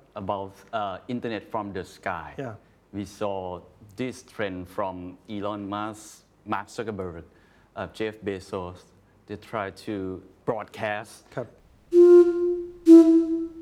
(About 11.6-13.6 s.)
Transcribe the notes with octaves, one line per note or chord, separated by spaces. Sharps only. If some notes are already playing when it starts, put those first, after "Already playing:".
F4
E4